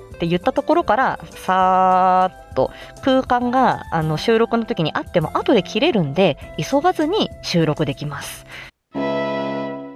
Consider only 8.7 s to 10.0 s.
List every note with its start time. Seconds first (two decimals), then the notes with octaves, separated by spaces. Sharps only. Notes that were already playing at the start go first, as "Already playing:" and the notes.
8.95 C#2 B4 E5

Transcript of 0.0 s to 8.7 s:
って言ったところから、さーっと空間があの収録の時にあっても後で切れるんで、急がずに収録できます。